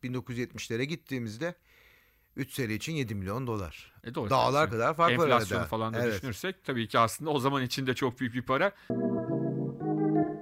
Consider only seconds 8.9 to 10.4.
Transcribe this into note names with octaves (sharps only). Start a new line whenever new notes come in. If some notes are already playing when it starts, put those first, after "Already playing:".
Already playing: B2 G3 A#3 E4
C#3 E3 G3 A#3
D#3 G#3 F#4
G4
F4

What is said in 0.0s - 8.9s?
1970'lere gittiğimizde 3 sene için 7 milyon dolar. E doğru. Dağlar kadar fark var Enflasyonu arada. falan da Evet. düşünürsek tabii ki aslında o zaman içinde çok büyük bir para.